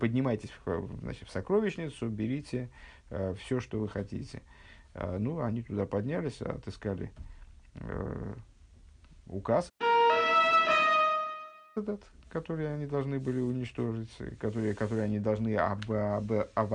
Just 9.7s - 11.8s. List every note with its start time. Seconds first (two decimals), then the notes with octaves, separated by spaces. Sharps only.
9.81 A#4
10.10 E5
10.68 D#5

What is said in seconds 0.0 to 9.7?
поднимайтесь значит, в сокровищницу, берите все, что вы хотите. Э, ну, они туда поднялись, отыскали э, указ